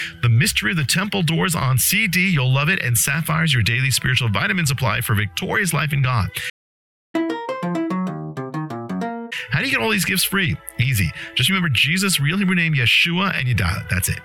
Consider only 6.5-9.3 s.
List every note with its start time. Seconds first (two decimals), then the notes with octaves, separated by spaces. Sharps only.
7.15 E4
7.30 A#4
7.49 C5
7.63 F3
7.75 E4
7.90 F#3
8.07 D#2
8.37 C3
8.54 D#3
8.70 A#2
8.89 F#2
9.01 A#3